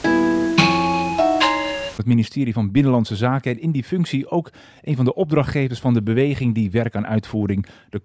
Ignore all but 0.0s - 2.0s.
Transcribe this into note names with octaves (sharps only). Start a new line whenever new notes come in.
D#1 B3 E4 G#5
F2 C#5 G#5 C#6
D#4 F#4 E5
C#5 G#5 A#5 C6